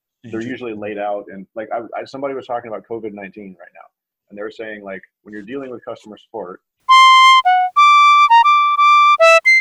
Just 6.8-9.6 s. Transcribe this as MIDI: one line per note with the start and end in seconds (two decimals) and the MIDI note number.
6.89 7.39 84
7.45 7.66 78
7.77 8.28 86
8.30 8.42 82
8.44 8.75 86
8.77 9.15 86
9.19 9.37 76
9.46 9.58 96